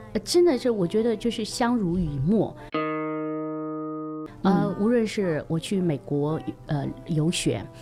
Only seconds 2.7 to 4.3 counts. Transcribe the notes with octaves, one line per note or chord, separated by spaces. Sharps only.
D#3